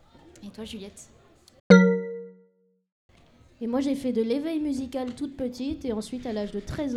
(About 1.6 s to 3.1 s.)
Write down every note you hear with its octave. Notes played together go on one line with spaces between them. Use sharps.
F#3 A#4 B6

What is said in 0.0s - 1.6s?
Et toi, Juliette?